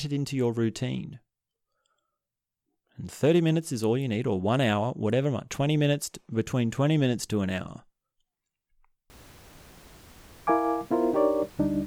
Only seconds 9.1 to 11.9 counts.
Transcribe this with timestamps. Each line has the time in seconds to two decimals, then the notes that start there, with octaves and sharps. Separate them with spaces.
10.47 E4 A#4 F5 G#5 D6
10.91 B3 E4 F4 A#4 C5
11.13 D4 D#4 G4 A#4 C#5 D5
11.59 D2 G3 D4 D#4